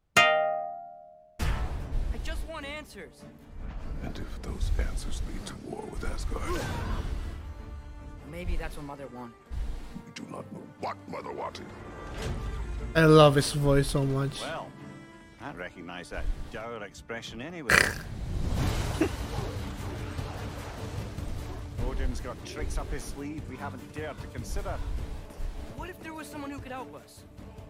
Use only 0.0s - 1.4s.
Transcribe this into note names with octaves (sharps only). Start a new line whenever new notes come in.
D#5 F5 G5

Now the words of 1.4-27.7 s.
I just want answers. And if those answers lead to war with Asgard, Maybe that's what Mother wanted. we do not know what Mother wanted. I love his voice so much. Well, I recognize that dour expression anyway. Odin's got tricks up his sleeve we haven't dared to consider. What if there was someone who could help us?